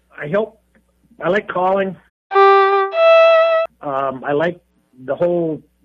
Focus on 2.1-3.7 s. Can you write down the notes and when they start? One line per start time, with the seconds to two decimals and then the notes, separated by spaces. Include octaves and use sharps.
2.33 G4
2.95 E5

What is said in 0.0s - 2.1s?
I help. I like calling.